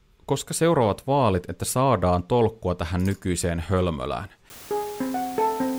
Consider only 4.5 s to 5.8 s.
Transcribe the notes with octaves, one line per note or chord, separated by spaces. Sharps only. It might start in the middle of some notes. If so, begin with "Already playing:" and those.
G#4
C4
F#5
A4
C4